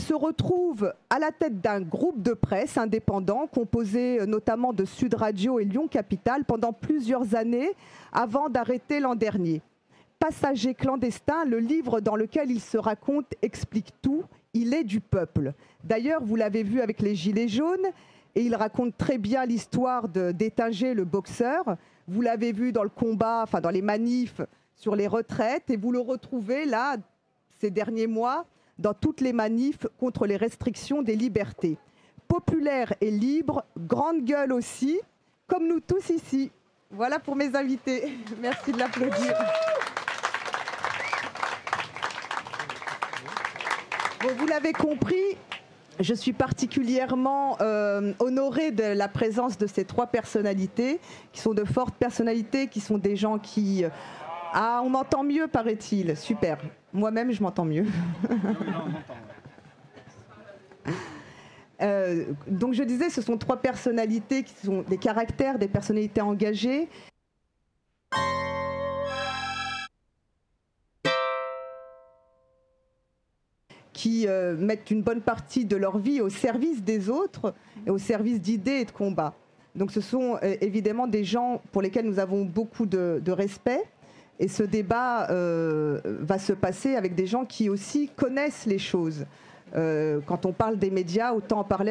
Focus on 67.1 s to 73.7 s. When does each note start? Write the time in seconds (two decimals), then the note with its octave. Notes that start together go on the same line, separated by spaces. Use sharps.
68.12 F1 C#5 A5 C6 C#6 G6 A#6
69.02 G5 E6 G#6
71.05 C5 E5 A#5 D6